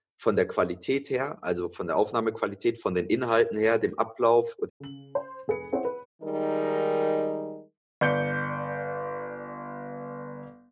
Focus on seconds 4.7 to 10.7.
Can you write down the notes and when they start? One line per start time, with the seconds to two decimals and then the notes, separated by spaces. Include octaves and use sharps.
4.80 C#3 F#7
5.15 C5
5.48 F1 G#4 B4 C#7
5.73 C4 E4 G#4 C5 C#5 F#5
5.85 B4
6.22 D#3 G3 G#3 D#4 A#4
8.01 G1 D5 G6 C#7